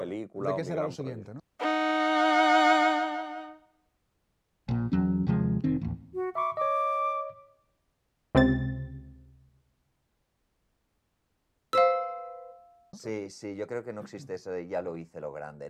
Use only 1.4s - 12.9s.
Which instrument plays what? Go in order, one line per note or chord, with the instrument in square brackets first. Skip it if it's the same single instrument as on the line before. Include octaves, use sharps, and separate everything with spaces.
[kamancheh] D#4 F#5
[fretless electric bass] A#1 A#2
E2 F#3 C#4
D#2 C3 F3 G#3
F1 D#3 C4
A1 D#2
[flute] F#4
[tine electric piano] E5 B5 C#6 [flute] D6
[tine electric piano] C#5 D#5 [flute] D6
[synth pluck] C#2 C3 C4 A6
[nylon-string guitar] B4 C5 [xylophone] F5 E6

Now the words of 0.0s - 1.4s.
película. ¿De qué será lo siguiente, no?